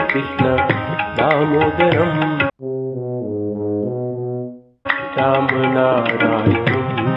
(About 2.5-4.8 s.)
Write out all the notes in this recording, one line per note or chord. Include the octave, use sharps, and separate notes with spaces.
C3
B2
G#2
G#2
B2
B2